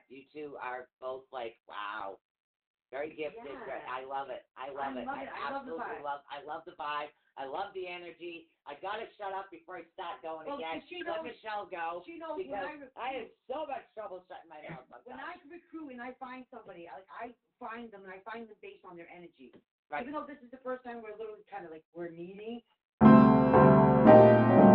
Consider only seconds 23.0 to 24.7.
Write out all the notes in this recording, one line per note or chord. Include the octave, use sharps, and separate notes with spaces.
D2 C3 G3 A3 C4
D2 C3 G3 A3 C4
A#2 A3 C4 D#4 G4
F#3
A#2 G3 A3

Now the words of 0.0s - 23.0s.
You two are both like wow, very gifted. Yeah. Very, I love it. I love I it. love it. I love the absolutely vibe. love. I love the vibe. I love the energy. I gotta shut up before I start going Well, again. she Let Michelle go She knows when I because recruit, I have so much trouble shutting my mouth. when I recruit and I find somebody, I, I find them and I find them based on their energy. Right. Even though this is the first time we're literally kind of like we're meeting